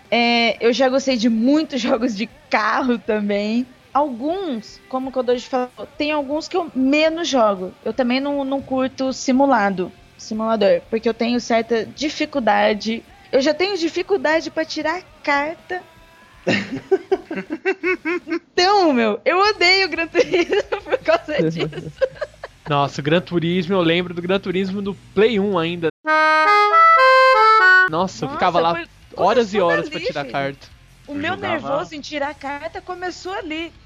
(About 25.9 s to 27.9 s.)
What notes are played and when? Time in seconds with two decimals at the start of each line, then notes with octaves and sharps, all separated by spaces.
26.07 D#4
26.46 G#4
26.72 E5
26.98 C5
27.34 A4
27.60 F#4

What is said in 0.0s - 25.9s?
É, eu já gostei de muitos jogos de carro também. Alguns, como o Kodoji falou, tem alguns que eu menos jogo. Eu também não, não curto simulado, simulador, porque eu tenho certa dificuldade. Eu já tenho dificuldade para tirar carta. então, meu, eu odeio Gran Turismo por causa disso. Nossa, o Gran Turismo, eu lembro do Gran Turismo do Play 1 ainda.